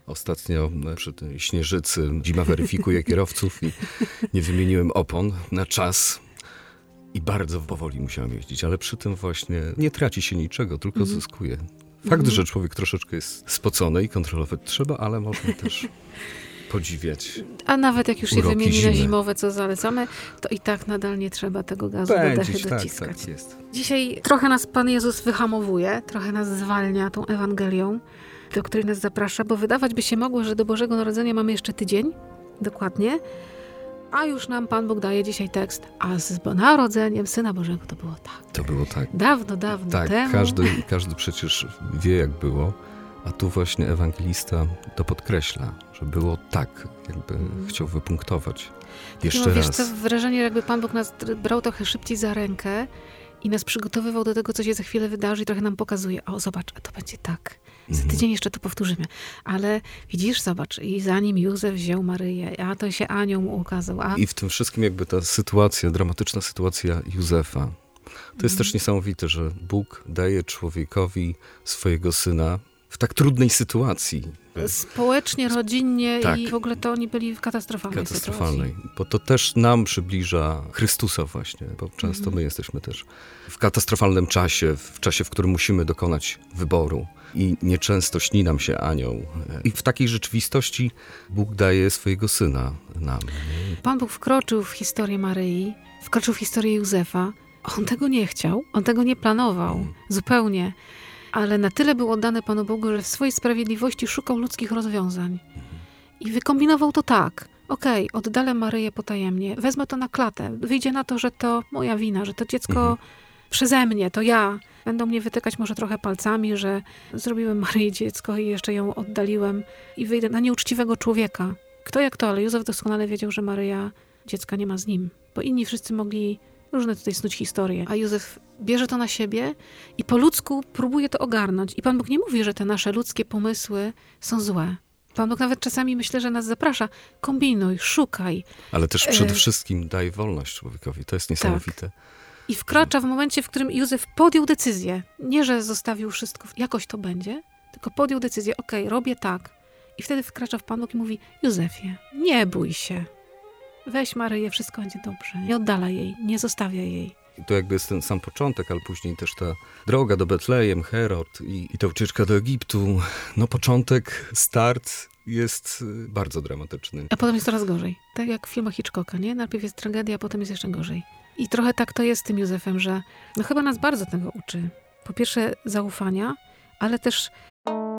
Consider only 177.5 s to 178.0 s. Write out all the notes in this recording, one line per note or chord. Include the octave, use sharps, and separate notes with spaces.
A3 D#4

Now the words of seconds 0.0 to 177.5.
Ostatnio e, przy śnieżycy zima weryfikuje kierowców i nie wymieniłem opon na czas. I bardzo powoli musiałem jeździć, ale przy tym właśnie nie traci się niczego, tylko Mhm. zyskuje. Fakt, że człowiek troszeczkę jest spocony i kontrolować trzeba, ale można też podziwiać. A nawet jak już się Uroki wymieni na zimowe, co zalecamy, to i tak nadal nie trzeba tego gazu do dechy Pędzić, tak, dociskać. tak jest. Dzisiaj trochę nas Pan Jezus wyhamowuje, trochę nas zwalnia tą Ewangelią, do której nas zaprasza, bo wydawać by się mogło, że do Bożego Narodzenia mamy jeszcze tydzień, dokładnie, a już nam Pan Bóg daje dzisiaj tekst, a z narodzeniem Syna Bożego to było tak. To było tak. Dawno, dawno Tak, temu. każdy, każdy przecież wie, jak było, a tu właśnie ewangelista to podkreśla, że było tak, jakby chciał wypunktować. Jeszcze no, wiesz raz. co, wrażenie, jakby Pan Bóg nas brał trochę szybciej za rękę i nas przygotowywał do tego, co się za chwilę wydarzy i trochę nam pokazuje, o zobacz, a to będzie tak. Za Mhm. tydzień jeszcze to powtórzymy. Ale widzisz, zobacz, i zanim Józef wziął Maryję, a to się anioł mu ukazał, a I w tym wszystkim jakby ta sytuacja, dramatyczna sytuacja Józefa. To jest Mhm. też niesamowite, że Bóg daje człowiekowi swojego syna w tak trudnej sytuacji. Społecznie, rodzinnie Tak. i w ogóle to oni byli w katastrofalnej, katastrofalnej, bo to też nam przybliża Chrystusa właśnie, bo często Mhm. my jesteśmy też w katastrofalnym czasie, w czasie, w którym musimy dokonać wyboru i nieczęsto śni nam się anioł. I w takiej rzeczywistości Bóg daje swojego Syna nam. Pan Bóg wkroczył w historię Maryi, wkroczył w historię Józefa. On tego nie chciał, on tego nie planował, Mhm. zupełnie. Ale na tyle był oddany Panu Bogu, że w swojej sprawiedliwości szukał ludzkich rozwiązań. I wykombinował to tak. Okej, oddalę Maryję potajemnie, wezmę to na klatę. Wyjdzie na to, że to moja wina, że to dziecko Mhm. przeze mnie, to ja. Będą mnie wytykać może trochę palcami, że zrobiłem Maryi dziecko i jeszcze ją oddaliłem i wyjdę na nieuczciwego człowieka. Kto jak to, ale Józef doskonale wiedział, że Maryja dziecka nie ma z nim, bo inni wszyscy mogli różne tutaj snuć historie. A Józef bierze to na siebie i po ludzku próbuje to ogarnąć. I Pan Bóg nie mówi, że te nasze ludzkie pomysły są złe. Pan Bóg nawet czasami myślę, że nas zaprasza. Kombinuj, szukaj. Ale też przede E. wszystkim daj wolność człowiekowi. To jest niesamowite. I wkracza w momencie, w którym Józef podjął decyzję. Nie, że zostawił wszystko, jakoś to będzie, tylko podjął decyzję, okej, robię tak. I wtedy wkracza w Pan Bóg i mówi, Józefie, nie bój się. Weź Maryję, wszystko będzie dobrze. Nie oddalaj jej, nie zostawiaj jej. I to jakby jest ten sam początek, ale później też ta droga do Betlejem, Herod i, i ta ucieczka do Egiptu. No początek, start jest y, bardzo dramatyczny. A potem jest coraz gorzej. Tak jak w filmach Hitchcocka, nie? Najpierw jest tragedia, a potem jest jeszcze gorzej. I trochę tak to jest z tym Józefem, że no chyba nas bardzo tego uczy. Po pierwsze zaufania, ale też